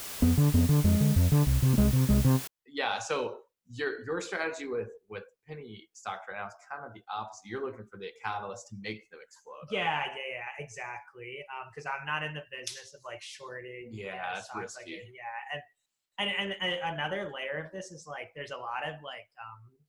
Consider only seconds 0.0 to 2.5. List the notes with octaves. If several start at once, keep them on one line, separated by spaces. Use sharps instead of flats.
F2 B3
D3
F2 B3
D3
F2 G#3
D3
F2
D3
C2
C3
B3
C2 G#3
C3
C2 G#3
C3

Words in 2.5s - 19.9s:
yeah. So your your strategy with with penny stocks right now is kind of the opposite. You're looking for the catalyst to make them explode. Yeah, yeah, yeah, exactly. Because I'm not in the business of like shorting. you Yeah, know, that's stocks like yeah, and, and and and another layer of this is like there's a lot of like um,